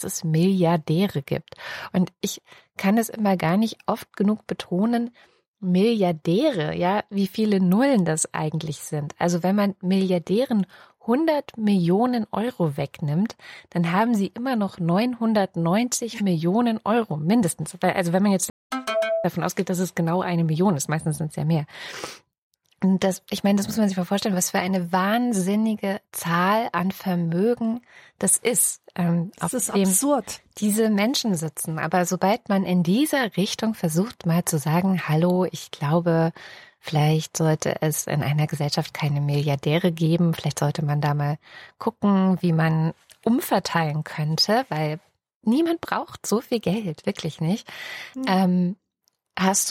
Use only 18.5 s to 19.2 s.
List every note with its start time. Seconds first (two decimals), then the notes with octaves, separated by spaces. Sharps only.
18.72 C4
18.87 A3
19.02 A3